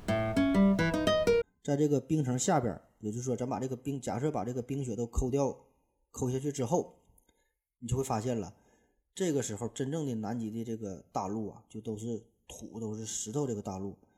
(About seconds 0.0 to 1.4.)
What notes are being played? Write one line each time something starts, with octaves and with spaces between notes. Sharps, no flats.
A2
C#4
G3
E3
D#4
D#5
A#4